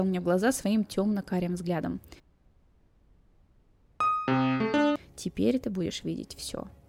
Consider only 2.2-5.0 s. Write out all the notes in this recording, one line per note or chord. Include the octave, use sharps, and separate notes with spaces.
D#6
C3
A3
D4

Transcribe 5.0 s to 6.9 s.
«Теперь ты будешь видеть все»,—